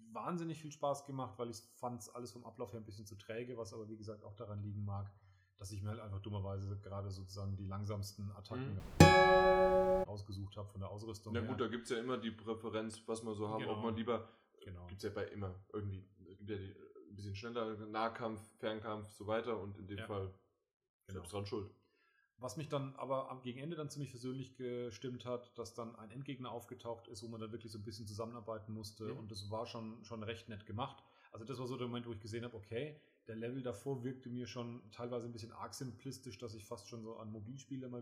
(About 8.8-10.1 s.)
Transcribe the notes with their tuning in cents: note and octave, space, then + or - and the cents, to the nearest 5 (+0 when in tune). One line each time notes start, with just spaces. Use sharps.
F#3 +5 C#5 +30 G#5 +0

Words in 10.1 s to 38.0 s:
rausgesucht habe von der Ausrüstung. Na gut, her. da gibt es ja immer die Präferenz, was man so haben, genau. ob man lieber. Genau. Gibt es ja bei immer irgendwie. Es gibt ja die, ein bisschen schneller Nahkampf, Fernkampf, so weiter und in dem ja. Fall genau. selbst dran schuld. Was mich dann aber am Gegenende dann ziemlich versöhnlich gestimmt hat, dass dann ein Endgegner aufgetaucht ist, wo man dann wirklich so ein bisschen zusammenarbeiten musste mhm. und das war schon, schon recht nett gemacht. Also das war so der Moment, wo ich gesehen habe, okay, der Level davor wirkte mir schon teilweise ein bisschen arg simplistisch, dass ich fast schon so an Mobilspiele mal